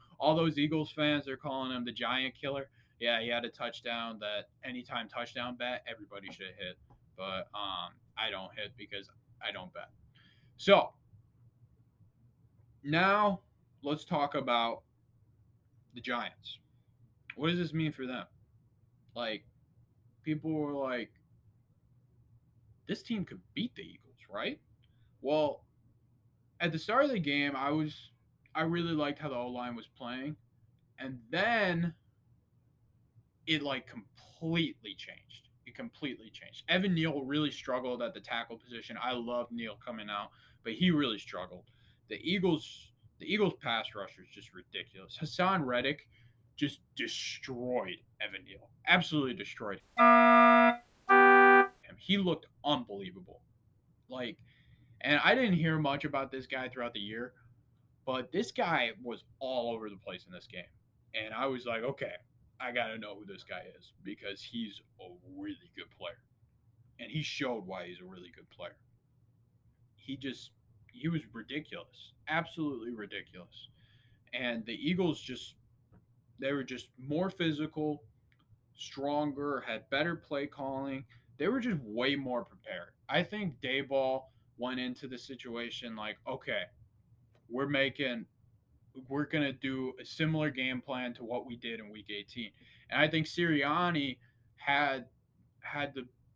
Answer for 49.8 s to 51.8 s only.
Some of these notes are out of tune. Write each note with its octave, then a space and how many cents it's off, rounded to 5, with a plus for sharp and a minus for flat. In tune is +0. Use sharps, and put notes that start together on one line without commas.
A#3 +45 E5 +20 D6 +35
B3 +0 G4 +0